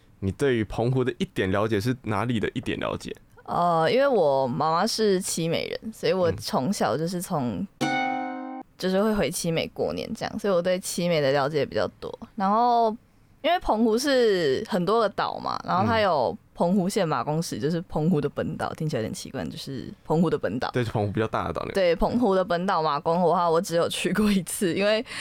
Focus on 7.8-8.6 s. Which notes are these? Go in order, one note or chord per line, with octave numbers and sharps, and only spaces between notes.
C4 D#4 F#5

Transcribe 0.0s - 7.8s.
你对于澎湖的一点了解是哪里的一点了解？呃，因为我妈妈是七美人，所以我从小就是从